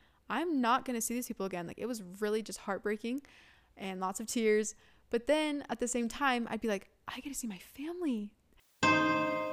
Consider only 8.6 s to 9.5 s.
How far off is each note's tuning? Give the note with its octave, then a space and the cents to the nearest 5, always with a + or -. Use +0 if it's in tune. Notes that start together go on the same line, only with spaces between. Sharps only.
D#4 +0 C5 +0